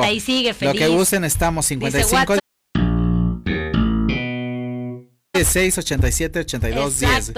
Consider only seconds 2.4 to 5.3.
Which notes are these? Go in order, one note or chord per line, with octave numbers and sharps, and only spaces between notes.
A#1
D#2
A1
B2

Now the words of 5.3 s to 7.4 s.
16 87 82 Exacto, 10.